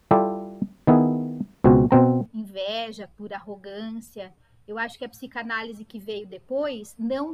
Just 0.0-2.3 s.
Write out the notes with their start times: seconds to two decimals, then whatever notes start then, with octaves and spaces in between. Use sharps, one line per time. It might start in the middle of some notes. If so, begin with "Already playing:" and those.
0.11 G3 E4 F4 G4 A4
0.87 D#3 B3 E4 G#4
1.64 C#2 B2 C4 F#4
1.91 B2 C4 A#5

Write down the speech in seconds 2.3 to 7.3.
inveja, por arrogância, eu acho que a psicanálise que veio depois não